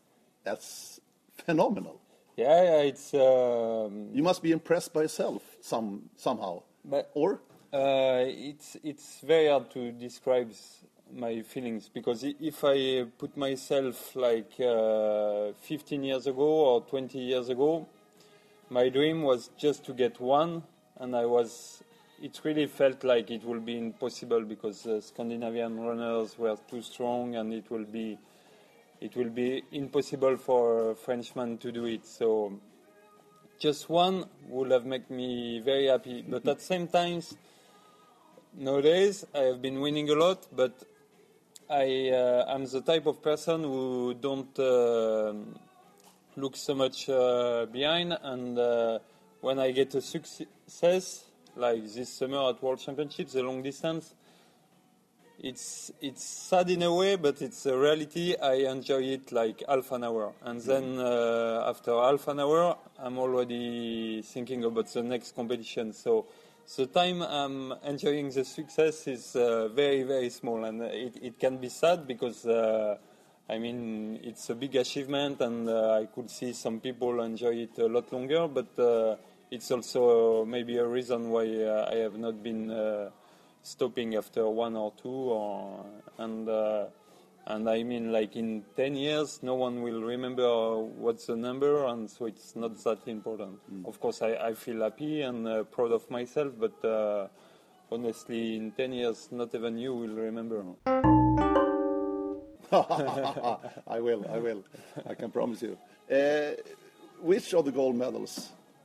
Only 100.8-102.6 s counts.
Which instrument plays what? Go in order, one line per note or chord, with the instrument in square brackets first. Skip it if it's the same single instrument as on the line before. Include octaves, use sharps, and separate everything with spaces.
[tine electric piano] C4
[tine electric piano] B1 [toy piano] D#4
[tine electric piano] D4 G4
[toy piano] C#5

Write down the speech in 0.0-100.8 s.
That's phenomenal. Yeah, yeah, it's. Um, you must be impressed by yourself some somehow. But, or? Uh, it's it's very hard to describe my feelings because if I put myself like uh, 15 years ago or 20 years ago, my dream was just to get one, and I was. It really felt like it would be impossible because the Scandinavian runners were too strong, and it will be, it will be impossible for a Frenchman to do it. So, just one would have made me very happy. But at the same time, nowadays I have been winning a lot, but I uh, am the type of person who don't uh, look so much uh, behind, and uh, when I get a success like this summer at World Championships, the long distance, it's it's sad in a way, but it's a reality. I enjoy it like half an hour, and then uh, after half an hour, I'm already thinking about the next competition. So the time I'm enjoying the success is uh, very, very small, and it, it, can be sad because uh, I mean, it's a big achievement, and uh, I could see some people enjoy it a lot longer. But uh, it's also maybe a reason why uh, I have not been uh, stopping after one or two, or and and I mean, like in ten years, no one will remember what's the number, and so it's not that important. Mm. Of course, I, I feel happy and uh, proud of myself, but. Uh, honestly, in 10 years, not even you will remember.